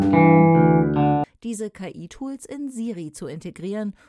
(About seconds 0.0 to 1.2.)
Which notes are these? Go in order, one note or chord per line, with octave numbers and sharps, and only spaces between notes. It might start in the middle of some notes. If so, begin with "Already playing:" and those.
Already playing: G2
E3
D2
D3